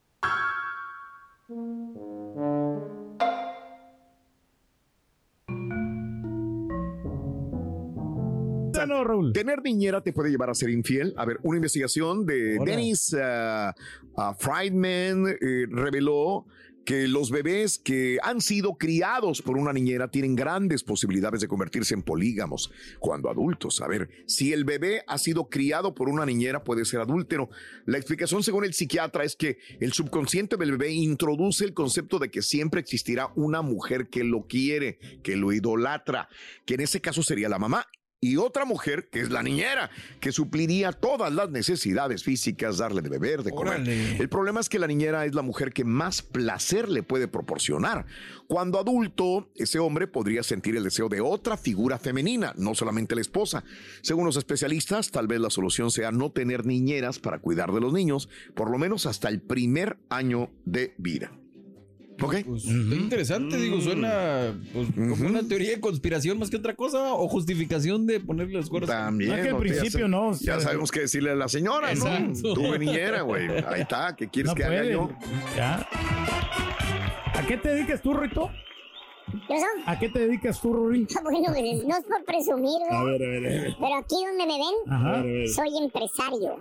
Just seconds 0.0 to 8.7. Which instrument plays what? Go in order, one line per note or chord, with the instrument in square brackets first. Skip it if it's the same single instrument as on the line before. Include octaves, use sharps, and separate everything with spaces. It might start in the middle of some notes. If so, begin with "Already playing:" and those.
[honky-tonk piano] C#6 E6 F6 G6 G#6
[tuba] A#3
G#2
D3
G#3
[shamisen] C4 A#4 F5
[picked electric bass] B2 G3 G#3 [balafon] F4
[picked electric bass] D#1 F#2 A#2 [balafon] A3
[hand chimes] E4
[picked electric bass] B1 [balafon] F3
[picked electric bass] F1 D2 C#3 C#4
F2 E3 B3
D#1 A2 D3 D#3
D#2 C3 F3 A3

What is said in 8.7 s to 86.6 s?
Cuéntanos, Raúl. ¿Tener niñera te puede llevar a ser infiel? A ver, una investigación de Hola. Dennis uh, uh, Eh, reveló que los bebés que han sido criados por una niñera tienen grandes posibilidades de convertirse en polígamos cuando adultos. A ver, si el bebé ha sido criado por una niñera puede ser adúltero. La explicación según el psiquiatra es que el subconsciente del bebé introduce el concepto de que siempre existirá una mujer que lo quiere, que lo idolatra, que en ese caso sería la mamá y otra mujer, que es la niñera, que supliría todas las necesidades físicas, darle de beber, de comer. Órale. El problema es que la niñera es la mujer que más placer le puede proporcionar. Cuando adulto, ese hombre podría sentir el deseo de otra figura femenina, no solamente la esposa. Según los especialistas, tal vez la solución sea no tener niñeras para cuidar de los niños, por lo menos hasta el primer año de vida. ¿Ok? Pues está interesante, digo, suena pues, como una teoría de conspiración más que otra cosa o justificación de ponerle los cuernos. También. No, que al principio no, Ya o sea, sabemos qué decirle a la señora, Exacto. ¿no? Tuve niñera, güey. Ahí está, ¿qué quieres No que haga yo? Ya. ¿A qué te dedicas tú, Rito? ¿A qué te dedicas tú, Rurín? Bueno, pues, no es por presumir, A ver, a ver, a ver. Pero aquí donde me ven, Ajá. Soy empresario.